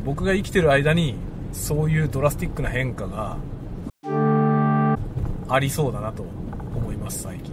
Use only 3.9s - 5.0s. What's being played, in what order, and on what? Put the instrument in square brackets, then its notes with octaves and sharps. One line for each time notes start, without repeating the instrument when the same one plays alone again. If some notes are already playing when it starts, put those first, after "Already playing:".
[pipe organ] D3 A3 G4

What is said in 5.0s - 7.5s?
ありそうだなと思います、最近。